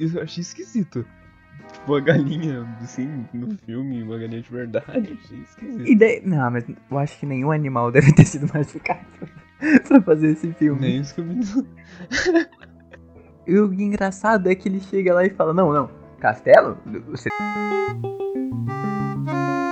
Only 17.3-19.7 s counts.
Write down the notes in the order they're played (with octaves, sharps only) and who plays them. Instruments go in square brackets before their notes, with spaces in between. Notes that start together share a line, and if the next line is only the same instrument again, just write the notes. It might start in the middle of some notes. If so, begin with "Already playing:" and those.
Already playing: [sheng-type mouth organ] G#4
[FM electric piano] G#3
G#3
G4
A#2
G4
G4
C4
A#2
[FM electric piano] C#3 [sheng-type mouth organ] G4
[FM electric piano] G#3
C#3
C#3
[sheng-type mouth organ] D#4
[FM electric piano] C#4 [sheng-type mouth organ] F4
[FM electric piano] C#4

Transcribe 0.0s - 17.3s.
eu achei esquisito. Tipo, a galinha, assim, no filme, uma galinha de verdade. E daí. Não, mas eu acho que nenhum animal deve ter sido machucado pra fazer esse filme. Nem os Scooby-Doo. E o engraçado é que ele chega lá e fala: Não, não, castelo? Você